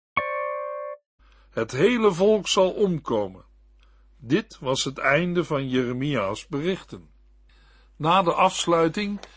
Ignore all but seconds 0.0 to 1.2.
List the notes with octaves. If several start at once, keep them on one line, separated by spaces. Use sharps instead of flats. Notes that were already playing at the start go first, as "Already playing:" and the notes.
C5 D5 C#6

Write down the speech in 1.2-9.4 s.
Het hele volk zal omkomen. Dit was het einde van Jeremia's berichten. Na de afsluiting